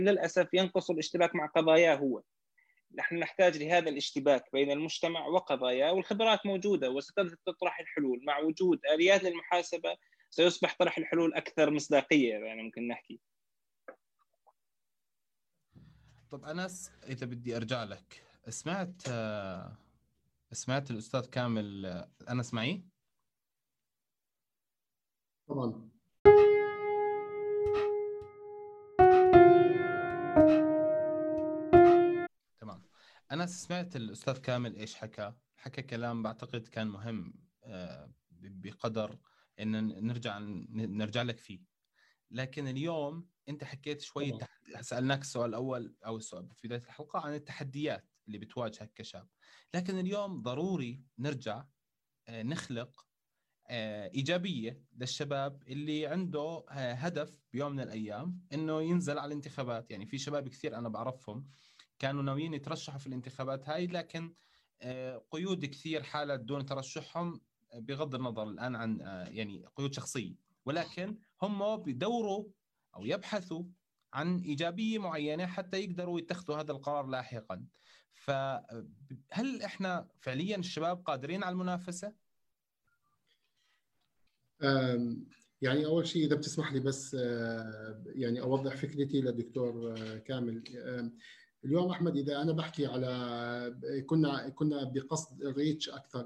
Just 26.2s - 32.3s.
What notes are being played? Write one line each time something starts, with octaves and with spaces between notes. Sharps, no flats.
G#4
F#4
F4
D#4
F4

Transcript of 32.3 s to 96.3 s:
تمام. أنا سمعت الأستاذ كامل إيش حكى. حكى كلام بعتقد كان مهم آه، بقدر إن نرجع نرجع لك فيه. لكن اليوم أنت حكيت شوي تحد... سألناك السؤال الأول أو السؤال في بداية الحلقة عن التحديات اللي بتواجهك كشاب. لكن اليوم ضروري نرجع آه، نخلق إيجابية للشباب اللي عنده آه، هدف بيوم من الأيام إنه ينزل على الانتخابات. يعني في شباب كثير أنا بعرفهم كانوا ناويين يترشحوا في الانتخابات هاي لكن آه، قيود كثير حالت دون ترشحهم بغض النظر الآن عن يعني قيود شخصية. ولكن هم بيدوروا أو يبحثوا عن إيجابية معينة حتى يقدروا يتخذوا هذا القرار لاحقا. فهل إحنا فعليا الشباب قادرين على المنافسة؟ يعني أول شيء إذا بتسمح لي بس آه، يعني أوضح فكرتي للدكتور آه، كامل. اليوم أحمد إذا أنا بحكي على كنا كنا بقصد الريتش أكثر.